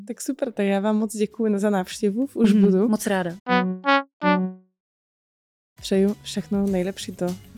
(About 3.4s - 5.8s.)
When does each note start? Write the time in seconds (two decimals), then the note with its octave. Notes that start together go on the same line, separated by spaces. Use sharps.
3.48 F#3 B3
3.86 C#4
4.22 F#3 D4